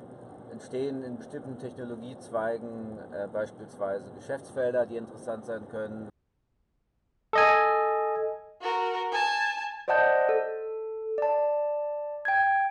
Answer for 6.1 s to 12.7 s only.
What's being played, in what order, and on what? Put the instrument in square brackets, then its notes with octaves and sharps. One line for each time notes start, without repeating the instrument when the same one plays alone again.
[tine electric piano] A4 D#5 G#5
[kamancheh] F#4 A#4
G#5 A5
[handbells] C5 D5 D#5 F#5 A5 G6
A4
D5 A5
G5 G#6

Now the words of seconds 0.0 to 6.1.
entstehen in bestimmten Technologiezweigen äh, beispielsweise Geschäftsfelder, die interessant sein können.